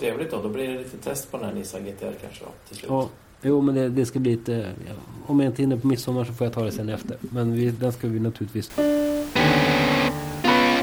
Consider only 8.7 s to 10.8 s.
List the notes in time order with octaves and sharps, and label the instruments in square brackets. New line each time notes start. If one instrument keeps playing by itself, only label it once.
[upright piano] D4
[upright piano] D#2 D3 [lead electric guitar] B3 C#4
[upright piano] B3 B4 [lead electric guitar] C#4 F4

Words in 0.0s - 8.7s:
trevligt då. Då blir det lite test på den här Nissan GTR kanske då, till slut. Ja, jo men det, det ska bli eh, Ja, om jag inte hinner på midsommar så får jag ta det sen efter. Men vi, den ska vi naturligtvis